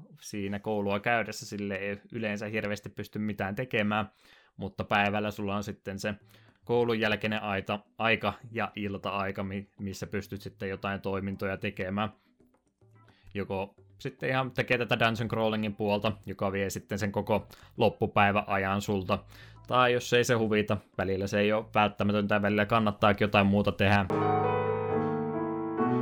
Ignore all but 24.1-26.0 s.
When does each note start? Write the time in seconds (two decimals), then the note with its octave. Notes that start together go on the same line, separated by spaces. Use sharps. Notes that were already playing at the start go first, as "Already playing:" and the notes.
Already playing: G#2 D#3 F#3 A3
24.22 F#5
24.44 B4
24.66 A4
24.89 D#2 D#3 A3
25.33 E4
25.77 B2 A3 F#4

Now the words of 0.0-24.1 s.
siinä koulua käydessä, sille ei yleensä hirveästi pysty mitään tekemään, mutta päivällä sulla on sitten se koulun jälkeinen aita, aika ja ilta-aika, mi- missä pystyt sitten jotain toimintoja tekemään. Joko sitten ihan tekee tätä dungeon crawlingin puolta, joka vie sitten sen koko loppupäivän ajan sulta. Tai jos ei se huvita, välillä se ei ole välttämätöntä, välillä kannattaakin jotain muuta tehdä,